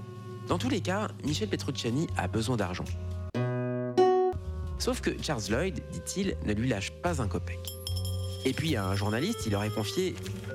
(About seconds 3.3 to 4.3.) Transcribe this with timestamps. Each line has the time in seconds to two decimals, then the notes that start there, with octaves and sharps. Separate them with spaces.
3.35 B2
3.98 F#4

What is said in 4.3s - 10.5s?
Sauf que Charles Lloyd, dit-il, ne lui lâche pas un copec. Et puis à un journaliste, il aurait confié